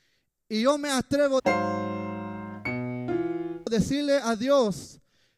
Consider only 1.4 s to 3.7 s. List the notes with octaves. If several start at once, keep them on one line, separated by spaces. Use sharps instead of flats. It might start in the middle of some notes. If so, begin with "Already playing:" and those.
G#2 F#3 C5 F5 C7
B2 C#7
E3 F4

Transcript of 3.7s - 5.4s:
a decirle a Dios,